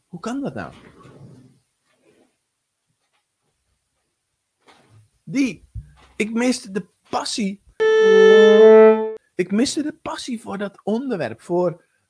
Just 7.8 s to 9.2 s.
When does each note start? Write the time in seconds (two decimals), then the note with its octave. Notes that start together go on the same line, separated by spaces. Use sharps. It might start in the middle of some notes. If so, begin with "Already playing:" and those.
Already playing: A4
8.01 G3
8.30 G#3
8.59 A3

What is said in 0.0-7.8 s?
Hoe kan dat nou? Die, ik miste de passie.